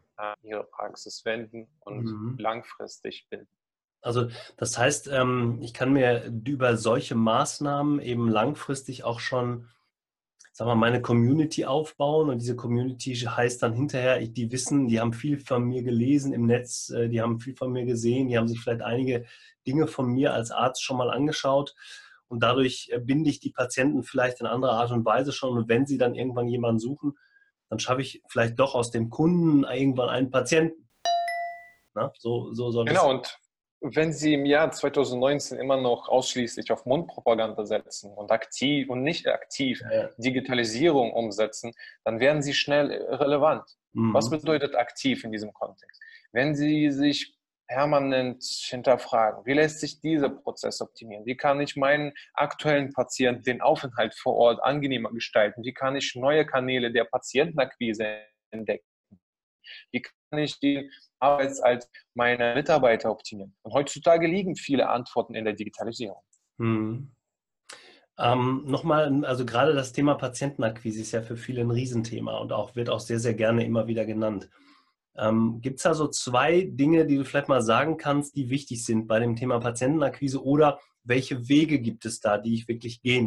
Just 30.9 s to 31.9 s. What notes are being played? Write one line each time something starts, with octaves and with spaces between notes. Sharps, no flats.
F5
B6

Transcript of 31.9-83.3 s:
Ne? So, so soll genau, und wenn Sie im Jahr 2019 immer noch ausschließlich auf Mundpropaganda setzen und aktiv und nicht aktiv ja. Digitalisierung umsetzen, dann werden Sie schnell relevant. Mhm. Was bedeutet aktiv in diesem Kontext? Wenn Sie sich permanent hinterfragen, wie lässt sich dieser Prozess optimieren? Wie kann ich meinen aktuellen Patienten den Aufenthalt vor Ort angenehmer gestalten? Wie kann ich neue Kanäle der Patientenakquise entdecken? Wie ich die Arbeitszeit meiner Mitarbeiter optimieren? Und heutzutage liegen viele Antworten in der Digitalisierung. Hm. Ähm, Nochmal, also gerade das Thema Patientenakquise ist ja für viele ein Riesenthema und auch wird auch sehr, sehr gerne immer wieder genannt. Ähm, Gibt es da so zwei Dinge, die du vielleicht mal sagen kannst, die wichtig sind bei dem Thema Patientenakquise oder welche Wege gibt es da, die ich wirklich gehen